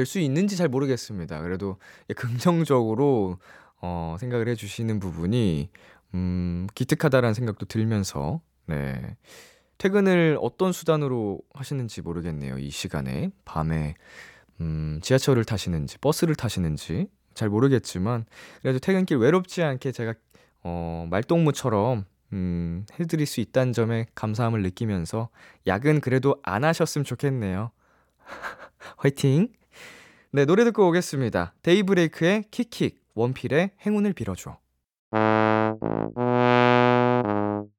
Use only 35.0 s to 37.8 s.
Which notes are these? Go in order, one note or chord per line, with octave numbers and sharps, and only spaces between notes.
A2
A1
B2
G#2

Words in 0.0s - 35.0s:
수 있는지 잘 모르겠습니다. 그래도 긍정적으로 어, 생각을 해주시는 부분이 음, 기특하다라는 생각도 들면서 네. 퇴근을 어떤 수단으로 하시는지 모르겠네요. 이 시간에 밤에 음, 지하철을 타시는지 버스를 타시는지 잘 모르겠지만 그래도 퇴근길 외롭지 않게 제가 어, 말동무처럼 음, 해드릴 수 있다는 점에 감사함을 느끼면서 야근 그래도 안 하셨으면 좋겠네요. 화이팅! 네, 노래 듣고 오겠습니다. 데이브레이크의 킥킥, 원필의 행운을 빌어줘.